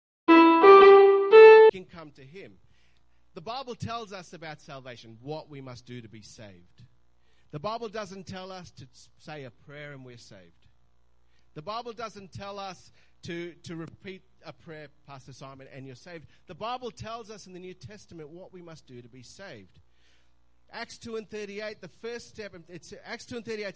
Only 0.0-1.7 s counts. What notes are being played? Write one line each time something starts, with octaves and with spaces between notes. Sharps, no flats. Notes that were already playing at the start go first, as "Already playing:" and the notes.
E4
G4
A4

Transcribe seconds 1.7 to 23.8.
can come to him. The Bible tells us about salvation, what we must do to be saved. The Bible doesn't tell us to say a prayer and we're saved. The Bible doesn't tell us to, to repeat a prayer, Pastor Simon, and you're saved. The Bible tells us in the New Testament what we must do to be saved. Acts 2 and 38, the first step, it's Acts 2 and 38